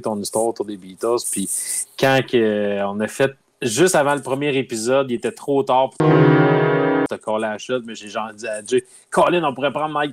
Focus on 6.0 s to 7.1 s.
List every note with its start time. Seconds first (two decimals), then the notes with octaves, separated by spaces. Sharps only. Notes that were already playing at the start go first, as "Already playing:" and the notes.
Already playing: D#3 E3 D#4 F#4 F#5
6.11 C#3